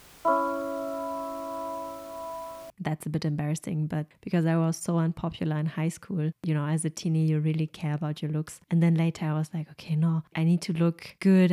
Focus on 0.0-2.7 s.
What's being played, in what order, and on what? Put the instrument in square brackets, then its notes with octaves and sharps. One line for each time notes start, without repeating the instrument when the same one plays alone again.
[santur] C#4 E4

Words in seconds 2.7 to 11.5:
That's a bit embarrassing, but because I was so unpopular in high school, you know, as a teeny, you really care about your looks. And then later I was like, okay, no, I need to look good.